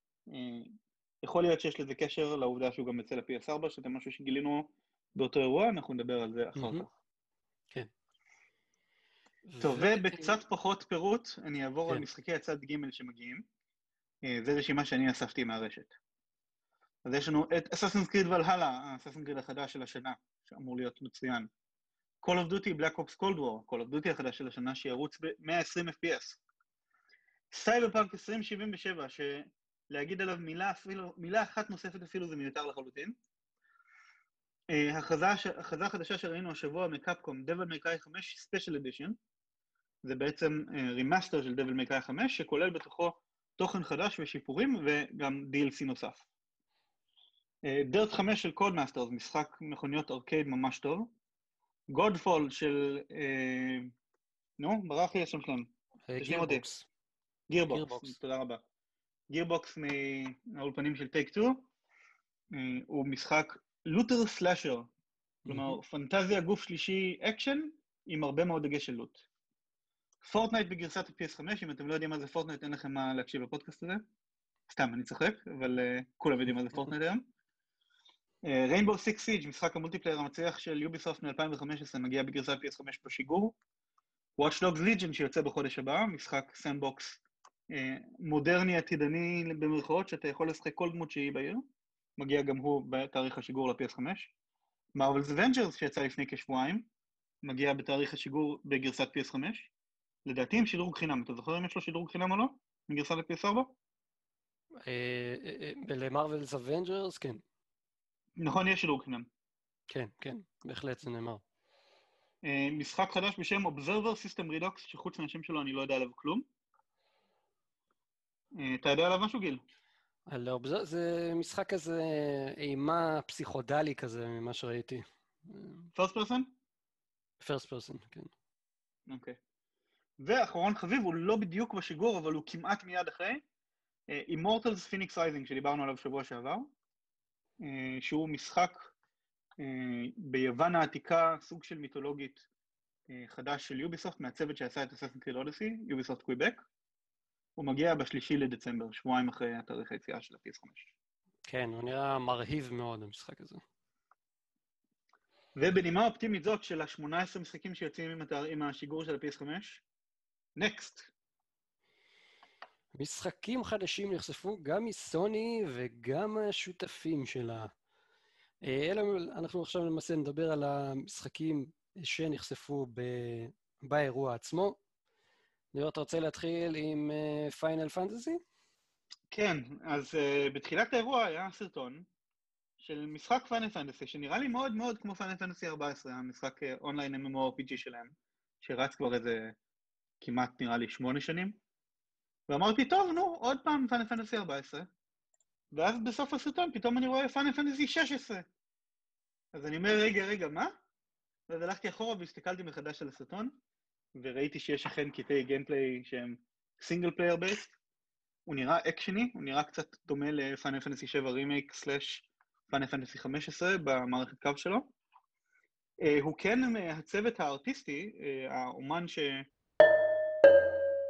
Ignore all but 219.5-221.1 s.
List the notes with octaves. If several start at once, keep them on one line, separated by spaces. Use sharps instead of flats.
D#5
C#5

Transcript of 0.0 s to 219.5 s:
אה, יכול להיות שיש לזה קשר לעובדה שהוא גם יוצא ל-PS4, שזה משהו שגילינו באותו אירוע, אנחנו נדבר על זה אחר כך. כן. טוב, ובקצת פחות פירוט, אני אעבור על כן. משחקי הצד ג' שמגיעים. אה, זו רשימה שאני אספתי מהרשת. אז יש לנו את Assassin's Creed Valhalla, ה Assassin's Creed החדש של השנה, שאמור להיות מצוין. Call of Duty Black Ops Cold War, Call of Duty החדש של השנה שירוץ ב-120 FPS. Cyberpunk 2077, שלהגיד עליו מילה, אפילו, מילה אחת נוספת אפילו זה מיותר לחלוטין. הכרזה, הכרזה חדשה שראינו השבוע מ Capcom, Devil May Cry 5 Special Edition, זה בעצם remaster uh, של Devil May Cry 5, שכולל בתוכו תוכן חדש ושיפורים וגם DLC נוסף. Dirt uh, 5 של Codemasters, משחק מכוניות ארקייד ממש טוב. Godfall של... Uh, נו, ברח לי השם שלנו. גירבוקס. גירבוקס, תודה רבה. גירבוקס מהאולפנים של טייק 2, אה, הוא משחק looter slasher, כלומר פנטזיה גוף שלישי אקשן עם הרבה מאוד דגש של loot. Fortnite בגרסת ה-PS5, אם אתם לא יודעים מה זה Fortnite, אין לכם מה להקשיב לפודקאסט הזה. סתם, אני צוחק, אבל uh, כולם יודעים מה זה Fortnite היום. Rainbow Six Siege, משחק ה multiplayer המצליח של Ubisoft מ-2015, מגיע בגרסת PS5 בשיגור. Watch Dogs Legion שיוצא בחודש הבא, משחק sandbox אה, מודרני עתידני במרכאות, שאתה יכול לשחק כל דמות שהיא בעיר, מגיע גם הוא בתאריך השיגור ל-PS5. Marvel's Avengers שיצא לפני כשבועיים, מגיע בתאריך השיגור בגרסת PS5. לדעתי עם שדרוג חינם, אתה זוכר אם יש לו שדרוג חינם או לא? מגרסת ל-PS4? אה, אה, ל-Marvel's Avengers, כן. נכון, יש שדרוג חינם. כן, כן, בהחלט זה נאמר. משחק חדש בשם Observer System Redux, שחוץ מהשם שלו אני לא יודע עליו כלום. אתה יודע עליו משהו, גיל? על Obser... זה משחק כזה אימה פסיכדלי כזה, ממה שראיתי. First person? First person, כן. אוקיי. ואחרון חביב, הוא לא בדיוק בשיגור, אבל הוא כמעט מיד אחרי, Immortals Fenyx Rising, שדיברנו עליו שבוע שעבר, אה, שהוא משחק אה, ביוון העתיקה, סוג של מיתולוגית אה, חדש של יוביסופט, מהצוות שעשה את Assassin's Creed Odyssey, Ubisoft Quebec. הוא מגיע בשלישי לדצמבר, שבועיים אחרי התאריך היציאה של ה-PS5. כן, הוא נראה מרהיב מאוד, המשחק הזה. ובנימה אופטימית זאת של ה-18 משחקים שיוצאים עם, התאר, עם השיגור של ה-PS5, נקסט. משחקים חדשים נחשפו גם מסוני וגם השותפים שלה. אה, אלה, אנחנו עכשיו למעשה נדבר על המשחקים שנחשפו ב... באירוע עצמו. ליאור, אתה רוצה להתחיל עם Final uh, Fantasy? כן, אז uh, בתחילת האירוע היה סרטון של משחק Final Fantasy, שנראה לי מאוד מאוד כמו Final Fantasy 14, המשחק אונליין MMORPG שלהם, שרץ כבר איזה כמעט נראה לי שמונה שנים. ואמרתי, טוב, נו, עוד פעם Final Fantasy 14. ואז בסוף הסרטון פתאום אני רואה Final Fantasy 16. אז אני אומר, רגע, רגע, מה? ואז הלכתי אחורה והסתכלתי מחדש על הסרטון, וראיתי שיש אכן קטעי gameplay שהם single player based. הוא נראה אקשני, הוא נראה קצת דומה ל Final Fantasy 7 Remake slash Final Fantasy 15 במערכת קרב שלו. Uh, הוא כן מהצוות הארטיסטי, uh, האומן